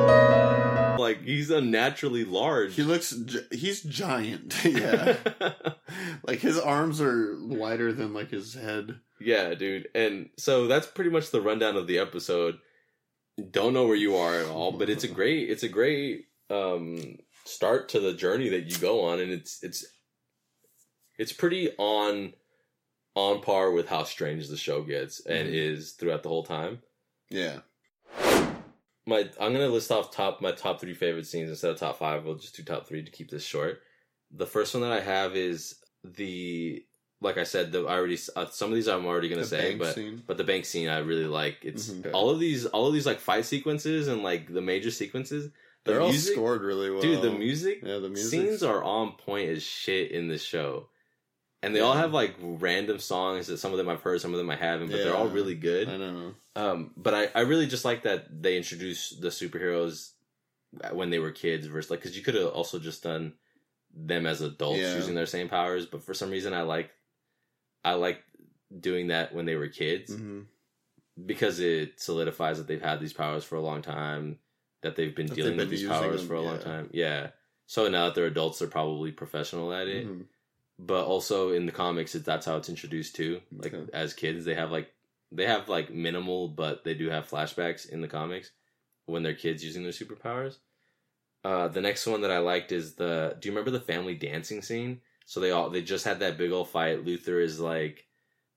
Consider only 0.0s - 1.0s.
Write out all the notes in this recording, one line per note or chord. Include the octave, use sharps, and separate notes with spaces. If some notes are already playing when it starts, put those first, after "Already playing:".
Already playing: B2 A#3 C#4 B4 C#5
D#5
E5
E5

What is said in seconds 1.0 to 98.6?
Like he's unnaturally large. He looks. He's giant. yeah. like his arms are wider than like his head. Yeah, dude. And so that's pretty much the rundown of the episode. Don't know where you are at all, but it's a great it's a great um start to the journey that you go on and it's it's it's pretty on on par with how strange the show gets and Mhm. is throughout the whole time. Yeah. My I'm gonna list off top my top three favorite scenes instead of top five. We'll just do top three to keep this short. The first one that I have is the like I said. The I already uh, some of these I'm already gonna The say, but scene. but the bank scene I really like. It's Mhm. all of these all of these like fight sequences and like the major sequences. The They're all scored really well. dude. The music Yeah, the music. scenes are on point as shit in this show, and they all have like random songs that some of them I've heard, some of them I haven't, but they're all really good. I know. Um, but I, I really just like that they introduced the superheroes when they were kids versus like because you could have also just done them as adults Yeah. using their same powers, but for some reason I like I like doing that when they were kids hmm because it solidifies that they've had these powers for a long time, that they've been That dealing they've with these powers them, for a long time. Yeah. So now that they're adults, they're probably professional at it Mhm. But also in the comics it, that's how it's introduced too like Okay. as kids they have like they have like minimal but they do have flashbacks in the comics when they're kids using their superpowers uh the next one that i liked is the do you remember the family dancing scene so they all they just had that big old fight luther is like